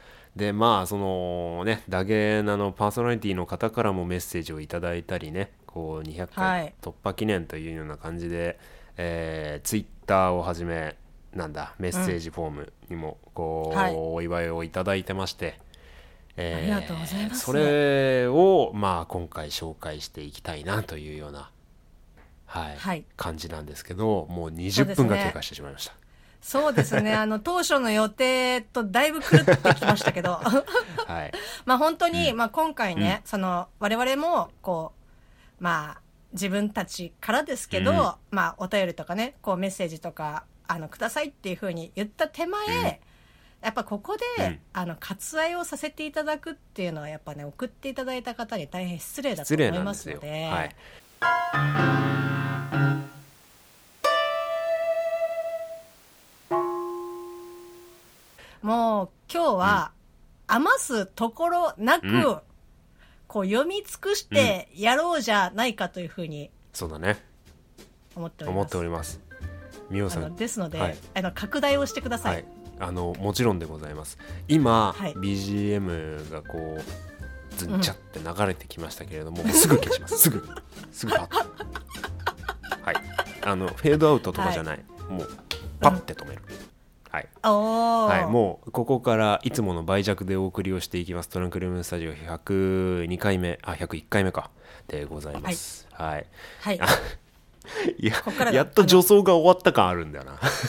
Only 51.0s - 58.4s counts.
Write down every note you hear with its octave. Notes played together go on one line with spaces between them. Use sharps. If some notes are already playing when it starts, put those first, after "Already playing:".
F5 B5 C6 F6 G#6
D2 D#6 A6
A2 C#3 F3 C4
D#2 C#3
D5 E5
F4 E5 G#5 C6 C#6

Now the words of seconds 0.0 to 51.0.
でまあそのねダゲナのパーソナリティの方からもメッセージをいただいたりねこう200は回い。突破記念というような感じで、えー、ツイッターをはじめなんだメッセージフォームにもこう、はい。お祝いをいただいてまして、えーありがとうございます。それをまあ今回紹介していきたいなというようなはい、はい。感じなんですけどもうそう20ですね。分が経過してしまいました、そうですね。あの、当初の予定とだいぶ狂ってきましたけど。はい。まあ本当に、まあ今回ね、その、我々も、こう、まあ、自分たちからですけど、うん。まあお便りとかね、こうメッセージとか、あの、くださいっていうふうに言った手前、やっぱここで、うん。あの、割愛をさせていただくっていうのは、やっぱね、送っていただいた方に大変失礼だと思いますので、はい